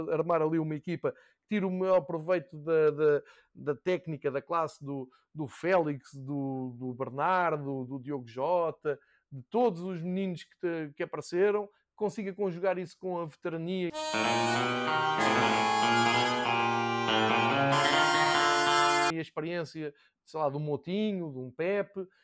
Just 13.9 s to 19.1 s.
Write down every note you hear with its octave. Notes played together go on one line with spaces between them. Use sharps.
D#4
A2
A#2
F#4
B2 G4
D#3
A2 D#4 F4 G#4
C3
B2
A#2
A2
A#2
A#2
B2
A#2 G4
A2
A#2
C#3
D3 F4
D3
D#3
D#3
D#3
D3
D3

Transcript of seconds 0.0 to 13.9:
armar ali uma equipa que tire o maior proveito da, da, da técnica, da classe do, do Félix, do, do Bernardo, do Diogo Jota, de todos os meninos que, te, que apareceram consiga conjugar isso com a veterania